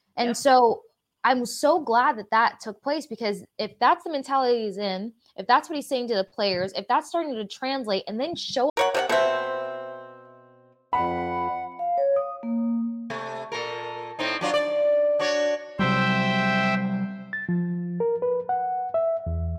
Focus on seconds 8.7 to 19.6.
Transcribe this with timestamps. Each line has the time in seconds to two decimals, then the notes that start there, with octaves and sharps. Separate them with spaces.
8.77 A#4 C#5 F#5
8.94 C3 D4 F#5
9.09 B2 C4 C5 E5
10.93 F2 F#5 B5
11.79 F5
11.98 C#5
12.16 D#6
12.43 A#3
13.10 C3 A3
13.52 A#2 A4 A#4
14.19 A2 C4 D#4
14.41 F#3 D4 F4
14.54 D5
15.19 D4 F#4 C#5
15.79 C3 F#3 G3 C5 E5 G5
17.33 A6
17.49 F3
18.00 A#4
18.22 B4
18.49 F#5
18.94 E5
19.27 E2